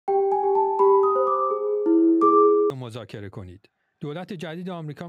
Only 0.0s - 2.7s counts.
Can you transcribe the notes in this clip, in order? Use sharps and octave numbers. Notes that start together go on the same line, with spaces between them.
G4 G5
G#5
G4
A5
G4 B5
D#6
C5
D6
G#4
E4
G#4 D6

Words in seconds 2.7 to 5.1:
و مذاکره کنید. دولت جدید آمریکا